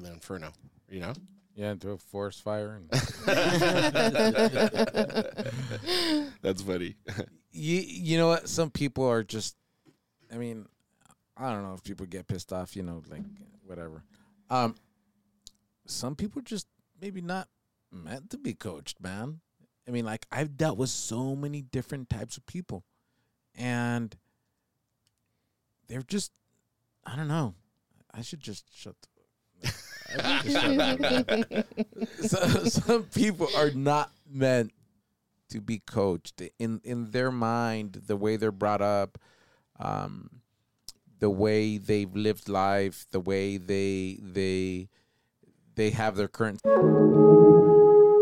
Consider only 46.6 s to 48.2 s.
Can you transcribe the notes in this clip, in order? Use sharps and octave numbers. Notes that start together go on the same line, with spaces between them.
A3 C#5
F#4
D#3
G#4
A3
G#4
D#3
E3
E3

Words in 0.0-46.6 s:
the inferno. You know, Yeah, into a forest fire. And that's funny. you you know what? Some people are just. I mean, I don't know if people get pissed off. You know, like whatever. Um, some people just maybe not meant to be coached, man. I mean, like I've dealt with so many different types of people, and they're just. I don't know. I should just shut. The, I should just shut up. so, some people are not meant to be coached in in their mind the way they're brought up um the way they've lived life the way they they they have their current